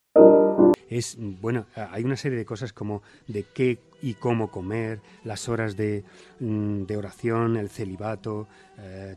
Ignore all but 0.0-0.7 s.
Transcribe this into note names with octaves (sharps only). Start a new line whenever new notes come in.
G3 D4 F4 A#4 D#5
G3 D4 F4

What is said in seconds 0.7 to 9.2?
es bueno, hay una serie de cosas como de qué y cómo comer, las horas de, mm, de oración, el celibato, eh,